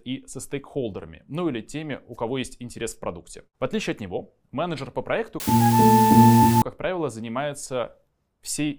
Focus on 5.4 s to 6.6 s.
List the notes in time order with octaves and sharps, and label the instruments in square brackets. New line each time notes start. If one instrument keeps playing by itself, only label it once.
[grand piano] A#2 [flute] A5
[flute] G#5
A5
[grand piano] A3
A#2
A#2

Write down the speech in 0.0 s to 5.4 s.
и со стейкхолдерами, ну или теми, у кого есть интерес в продукте. В отличие от него, менеджер по проекту,